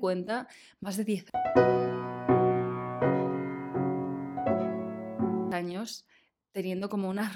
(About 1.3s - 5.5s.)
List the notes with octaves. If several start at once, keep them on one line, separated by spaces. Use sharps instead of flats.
F#5
E5
B2 F#3 B4 D#5
B2 F#3
C#3 F#3 B4 D#5
C#3 F#3
F#5
A2 F#3 C#5 E5
A2 F#3